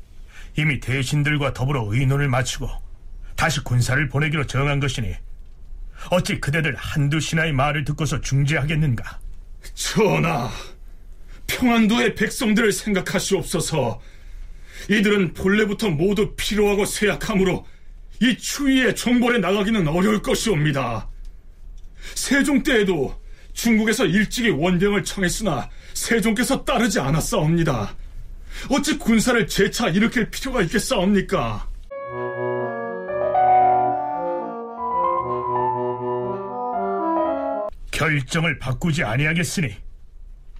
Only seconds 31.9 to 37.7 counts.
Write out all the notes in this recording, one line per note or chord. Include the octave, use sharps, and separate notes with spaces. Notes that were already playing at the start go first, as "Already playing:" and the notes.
Already playing: C#5
B2
B2
A#3
F#3
B2 D5
D#5
B2 F#5
F#5
D4 F5
D4
F3
A#3
A#3
B5
F3 B5
C6
B2 C6
C6
B2 B5
A5
B2
B2
G3
B3
G3 F5
E4
D#5
C#4 E5
G#3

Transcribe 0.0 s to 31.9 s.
이미 대신들과 더불어 의논을 마치고 다시 군사를 보내기로 정한 것이니 어찌 그대들 한두 신하의 말을 듣고서 중재하겠는가? 전하, 평안도의 백성들을 생각하시옵소서. 이들은 본래부터 모두 피로하고 쇠약하므로 이 추위에 정벌에 나가기는 어려울 것이옵니다. 세종 때에도 중국에서 일찍이 원병을 청했으나 세종께서 따르지 않았사옵니다. 어찌 군사를 재차 일으킬 필요가 있겠사옵니까?